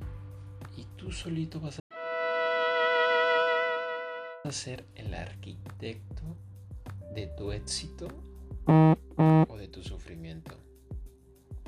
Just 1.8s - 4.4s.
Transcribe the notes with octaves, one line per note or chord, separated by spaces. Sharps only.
B4 E5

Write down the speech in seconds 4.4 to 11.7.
a ser el arquitecto de tu éxito o de tu sufrimiento.